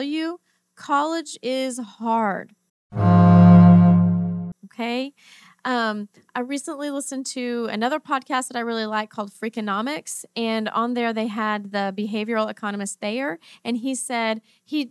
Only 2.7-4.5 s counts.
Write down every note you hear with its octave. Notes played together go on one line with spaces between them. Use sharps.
G#2 F3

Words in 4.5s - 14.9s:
Okay. Um, I recently listened to another podcast that I really like called Freakonomics, and on there they had the behavioral economist Thaler, and he said he